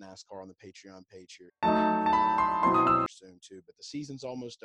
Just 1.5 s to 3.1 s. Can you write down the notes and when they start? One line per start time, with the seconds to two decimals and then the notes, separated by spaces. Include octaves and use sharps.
1.63 F#3 A3 D#4 A5
2.06 A5
2.13 B5
2.38 C6
2.62 B2 F#3 C4 E4 C6
2.74 D#6
2.87 E6